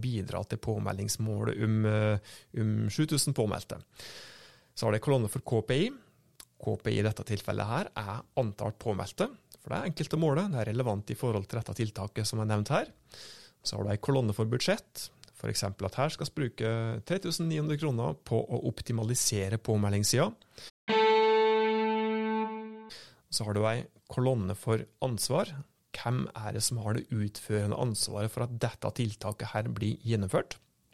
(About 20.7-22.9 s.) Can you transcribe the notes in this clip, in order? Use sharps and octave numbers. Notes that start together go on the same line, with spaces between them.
A3 A4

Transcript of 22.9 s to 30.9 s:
Så har du ei kolonne for ansvar, hvem er det som har det utførende ansvaret for at dette tiltaket her blir gjennomført.